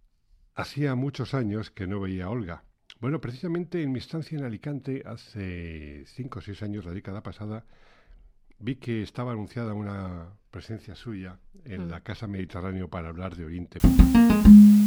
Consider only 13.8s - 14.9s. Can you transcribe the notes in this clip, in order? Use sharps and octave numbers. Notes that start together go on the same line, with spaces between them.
C4
C4
A#3
G#3
G#3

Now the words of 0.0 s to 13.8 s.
Hacía muchos años que no veía a Olga. Bueno, precisamente en mi estancia en Alicante, hace cinco o seis años, la década pasada, vi que estaba anunciada una presencia suya en la Casa Mediterráneo para hablar de Oriente